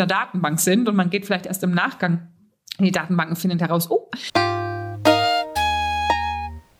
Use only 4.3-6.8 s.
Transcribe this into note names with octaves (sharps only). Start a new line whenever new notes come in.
G#2 F4 G4
D#4 A#4 D#5 F5
D#2 G#5
A#5